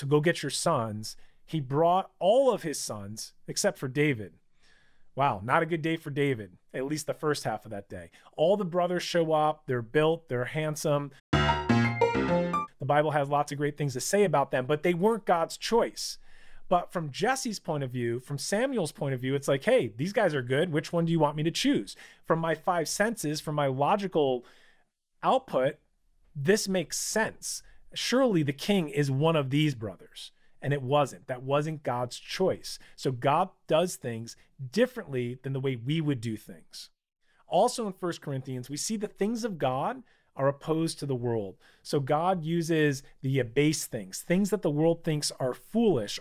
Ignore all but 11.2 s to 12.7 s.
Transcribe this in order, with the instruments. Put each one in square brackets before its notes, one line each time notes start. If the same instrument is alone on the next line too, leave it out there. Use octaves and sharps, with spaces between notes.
[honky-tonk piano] D2
A#5
A#2
C7
A#4
C2
F3
D6